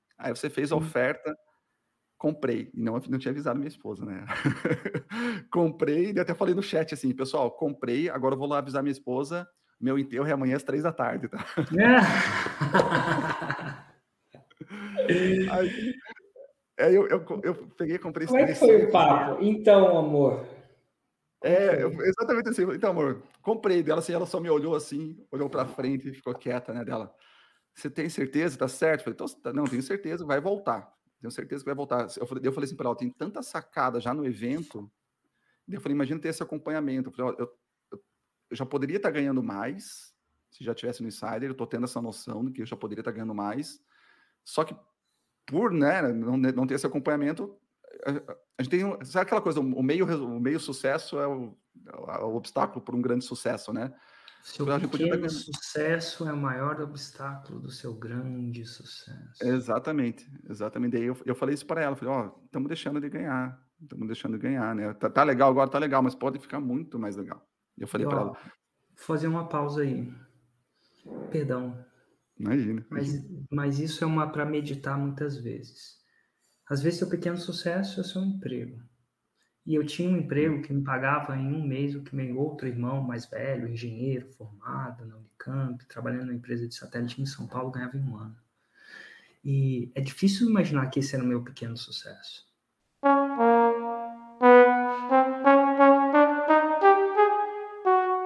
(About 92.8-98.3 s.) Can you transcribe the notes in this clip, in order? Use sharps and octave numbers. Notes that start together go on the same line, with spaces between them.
C#4
A#3
B3
C4
C#4
C#4
D4
D#4
G4
G#4
F#4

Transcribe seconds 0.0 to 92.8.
Aí você fez a uhum. oferta, comprei. E não, não tinha avisado minha esposa, né? comprei, e até falei no chat assim, pessoal, comprei, agora eu vou lá avisar minha esposa, meu enterro é amanhã às três da tarde, tá? aí, aí eu, eu, eu, peguei comprei Como é que foi o papo? Então, amor, é, exatamente assim. Então, amor, comprei dela, assim, ela só me olhou assim, olhou para frente e ficou quieta, né, dela. Você tem certeza? Tá certo? Eu falei, tá, não, tenho certeza, vai voltar. Tenho certeza que vai voltar. Eu falei, eu falei assim para ela, tem tanta sacada já no evento. Eu falei, imagina ter esse acompanhamento. Eu, falei, eu, eu, eu já poderia estar tá ganhando mais, se já tivesse no Insider, eu tô tendo essa noção de que eu já poderia estar tá ganhando mais. Só que por né, não, não ter esse acompanhamento, a gente tem, sabe aquela coisa, o meio, o meio sucesso é o, é o obstáculo para um grande sucesso, né? Seu pequeno sucesso é o maior obstáculo do seu grande sucesso. Exatamente, exatamente. Daí eu, eu falei isso para ela, falei, ó, oh, estamos deixando de ganhar, estamos deixando de ganhar, né? Tá, tá, legal agora, tá legal, mas pode ficar muito mais legal. Eu falei para ela. Vou fazer uma pausa aí. Perdão. Imagina. Mas, mas isso é uma para meditar muitas vezes. Às vezes, seu pequeno sucesso é seu emprego. E eu tinha um emprego que me pagava em um mês o que meu outro irmão mais velho, engenheiro, formado na Unicamp, trabalhando na empresa de satélite em São Paulo, ganhava em um ano. E é difícil imaginar que esse era o meu pequeno sucesso.